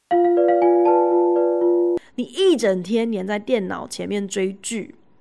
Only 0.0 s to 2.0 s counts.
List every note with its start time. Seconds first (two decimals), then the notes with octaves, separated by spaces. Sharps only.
0.11 F4 F5
0.24 F5
0.37 B4 D5
0.48 F5
0.62 F4 G#5
0.85 B4 D5 A5
1.11 F4
1.36 B4 D5
1.61 F4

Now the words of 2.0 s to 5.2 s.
你一整天黏在电脑前面追剧，